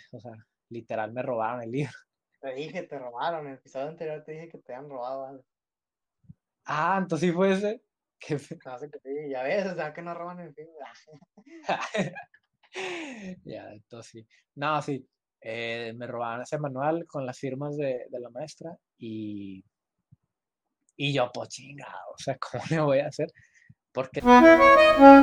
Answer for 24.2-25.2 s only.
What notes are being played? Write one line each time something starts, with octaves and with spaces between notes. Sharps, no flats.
B3
E4
C#5
D#5
C#4